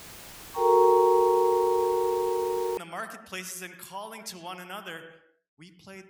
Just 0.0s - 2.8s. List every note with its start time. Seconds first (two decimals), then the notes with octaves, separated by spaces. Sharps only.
0.54 F#4 A4 A#4 G5 A#5 C#6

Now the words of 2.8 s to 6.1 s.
the marketplaces and calling to one another, We played